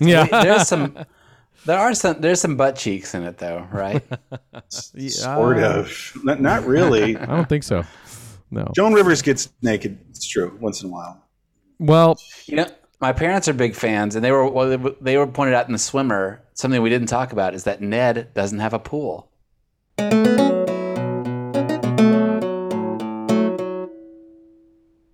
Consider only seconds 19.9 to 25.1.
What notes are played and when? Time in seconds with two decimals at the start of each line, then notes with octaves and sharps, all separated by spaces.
19.98 G#3
20.11 A3
20.25 B3
20.38 F#3 C#4
20.67 F#3 E4
20.96 B2
21.25 B2
21.54 B2 C#4
21.69 D#4
21.83 B2 G#3
21.98 A3
22.13 F#3
22.41 F#3
22.71 A2
23.00 A2
23.29 F#3 A3
23.58 F#3